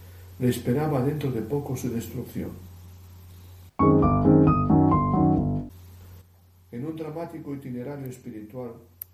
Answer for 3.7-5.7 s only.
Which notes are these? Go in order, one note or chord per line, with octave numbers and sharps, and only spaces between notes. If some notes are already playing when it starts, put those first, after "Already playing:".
F#2 D#3 G#3 C4 C#6
G1 D6
F#2 D#3 G#3 C4
G1 D#6
F#2 D#3 F#3
G1 C6
F#2 D#3 F#3
G1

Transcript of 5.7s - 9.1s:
en un dramático itinerario espiritual